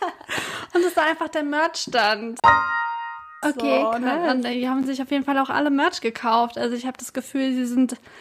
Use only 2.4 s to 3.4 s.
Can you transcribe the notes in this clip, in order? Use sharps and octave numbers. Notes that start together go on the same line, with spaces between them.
A#5 C6 D#6 F6 A#6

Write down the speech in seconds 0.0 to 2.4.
Und das war einfach der Merchstand.